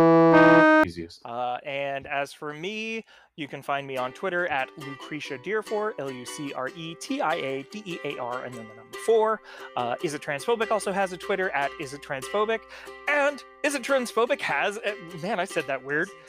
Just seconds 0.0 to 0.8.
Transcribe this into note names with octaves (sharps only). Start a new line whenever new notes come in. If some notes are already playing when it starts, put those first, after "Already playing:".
Already playing: E3
D#4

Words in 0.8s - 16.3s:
easiest. Uh, and as for me, you can find me on Twitter at Lucretia Dearfor, L U C R E T I A D E A R, and then the number four. Uh, Is It Transphobic also has a Twitter at Is It Transphobic. And Is It Transphobic has, uh, man, I said that weird.